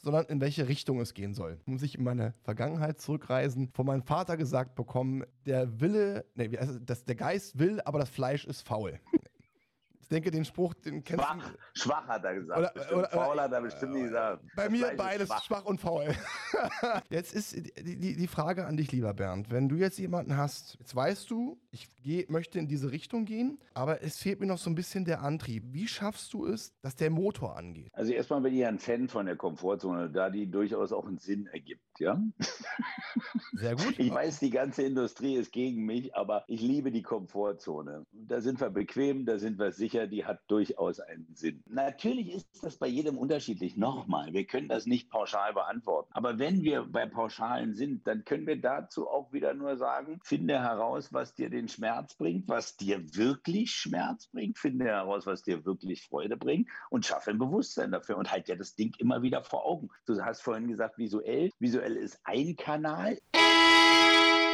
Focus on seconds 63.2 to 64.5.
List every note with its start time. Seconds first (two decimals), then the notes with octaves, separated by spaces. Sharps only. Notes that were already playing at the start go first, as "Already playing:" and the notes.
63.34 E4 G#4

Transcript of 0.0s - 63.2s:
sondern in welche Richtung es gehen soll. Muss ich in meine Vergangenheit zurückreisen, von meinem Vater gesagt bekommen, der Wille, nee, also das, der Geist will, aber das Fleisch ist faul. Ich denke, den Spruch, den kennst schwach, du. Schwach hat er gesagt. Oder, bestimmt oder, faul hat er bestimmt nicht gesagt. Bei mir beides, schwach. schwach. und faul. jetzt ist die, die, die, Frage an dich, lieber Bernd. Wenn du jetzt jemanden hast, jetzt weißt du, ich geh, möchte in diese Richtung gehen, aber es fehlt mir noch so ein bisschen der Antrieb. Wie schaffst du es, dass der Motor angeht? Also erstmal bin ich ein Fan von der Komfortzone, da die durchaus auch einen Sinn ergibt, ja? Sehr gut. Ich weiß, die ganze Industrie ist gegen mich, aber ich liebe die Komfortzone. Da sind wir bequem, da sind wir sicher sicher, die hat durchaus einen Sinn. Natürlich ist das bei jedem unterschiedlich. Nochmal, wir können das nicht pauschal beantworten. Aber wenn wir bei Pauschalen sind, dann können wir dazu auch wieder nur sagen, finde heraus, was dir den Schmerz bringt, was dir wirklich Schmerz bringt, finde heraus, was dir wirklich Freude bringt und schaffe ein Bewusstsein dafür und halt ja das Ding immer wieder vor Augen. Du hast vorhin gesagt, visuell. Visuell ist ein Kanal,